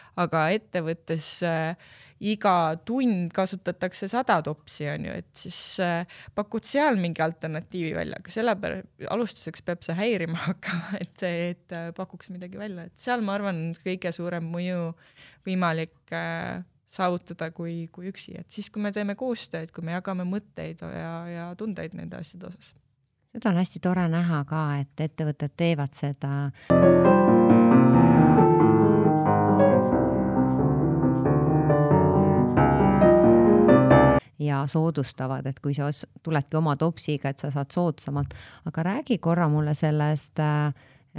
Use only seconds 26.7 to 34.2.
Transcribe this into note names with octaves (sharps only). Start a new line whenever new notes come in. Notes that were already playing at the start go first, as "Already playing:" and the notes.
Already playing: F2 C3 D5 D#5
F3 C#5
G3 C5
A#2
A#2
C3
E2
D#3
F3 A4
A2
G#3
D#3
G#2
G3
C#5
B2 C5
C2
G3
C3
D2
E3
C3
D2
D#3
D3 D5
F#2
G3
B2
C#2
G3
F3 D#5
A#2
G#3
C3 D5
C#2 D5